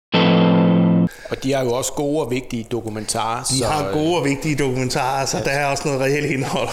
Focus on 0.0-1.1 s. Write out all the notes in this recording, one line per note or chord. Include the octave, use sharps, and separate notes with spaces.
A2 F3 C4 A4 B4 D#5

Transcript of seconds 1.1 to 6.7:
Og de har jo også gode og vigtige dokumentarer. De så, har øh, gode og vigtige dokumentarer, så der er også noget reelt indhold